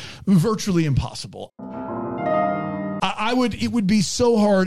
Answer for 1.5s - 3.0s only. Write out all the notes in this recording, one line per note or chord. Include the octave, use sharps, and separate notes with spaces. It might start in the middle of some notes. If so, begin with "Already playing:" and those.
C2
C2
A#2
C2
D#3 F5
D#5
G2 F5
D#3
G2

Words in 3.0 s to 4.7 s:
I, I would, it would be so hard.